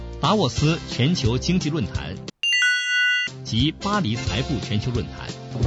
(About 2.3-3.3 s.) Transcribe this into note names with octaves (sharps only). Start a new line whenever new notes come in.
F7
B6
F#6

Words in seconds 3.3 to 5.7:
及巴黎财富全球论坛，